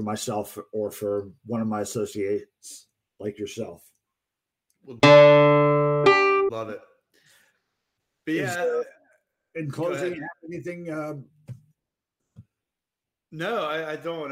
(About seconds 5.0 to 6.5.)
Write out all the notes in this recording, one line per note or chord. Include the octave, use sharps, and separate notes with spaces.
D3
G4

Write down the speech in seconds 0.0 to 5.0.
myself or for one of my associates like yourself. Would